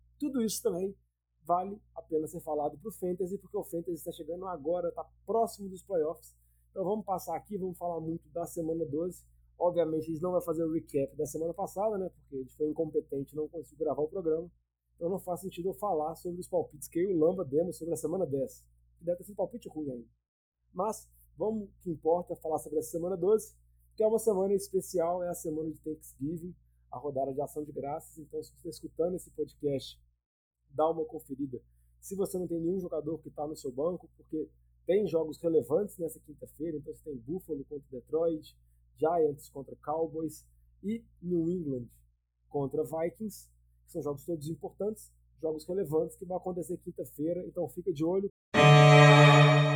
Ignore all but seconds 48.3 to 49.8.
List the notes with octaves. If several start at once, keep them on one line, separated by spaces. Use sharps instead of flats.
D3 D#5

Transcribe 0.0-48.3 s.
tudo isso também vale a pena ser falado para o Fantasy, porque o Fantasy está chegando agora, está próximo dos playoffs. Então vamos passar aqui, vamos falar muito da semana 12. Obviamente, a gente não vai fazer o recap da semana passada, né? Porque a gente foi incompetente não conseguiu gravar o programa. Então não faz sentido eu falar sobre os palpites que eu e o Lamba demos sobre a semana 10. Que deve ter sido palpite ruim ainda. Mas vamos, que importa, falar sobre essa semana 12, que é uma semana especial, é a semana de Thanksgiving, a rodada de ação de graças. Então, se você está escutando esse podcast, dá uma conferida. Se você não tem nenhum jogador que está no seu banco, porque tem jogos relevantes nessa quinta-feira, então você tem Buffalo contra Detroit, Giants contra Cowboys e New England contra Vikings, que são jogos todos importantes, jogos relevantes que vão acontecer quinta-feira, então fica de olho